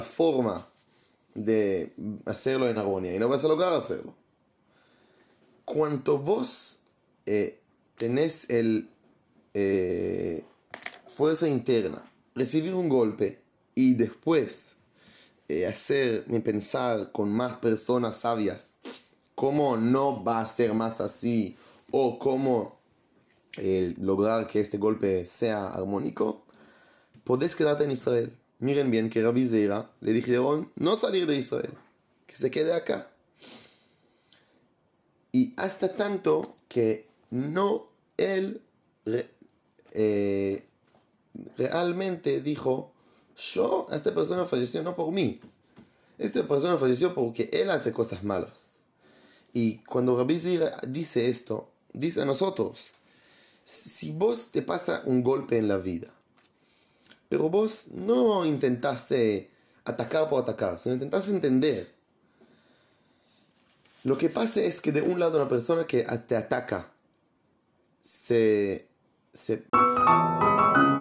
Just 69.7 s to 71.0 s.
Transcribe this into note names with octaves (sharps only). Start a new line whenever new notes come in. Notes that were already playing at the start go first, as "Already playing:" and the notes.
B3 C#6 E6
D#6
E3 A5 C#6
G#3 B5 D#6
C#6 E6
C#3 D#6 F#6